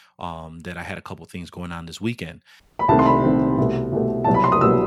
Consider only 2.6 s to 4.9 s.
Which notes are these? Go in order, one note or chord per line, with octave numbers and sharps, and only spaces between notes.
B5
C2 C3 D#3 A3 C4 A5
C6
B5
C2 C3 D#3 A3 C4
C2 B2 A3
C2 B2 A3
C2 B2 F#3 A5
B5
C6
D#6
C2 B2 F#3 E6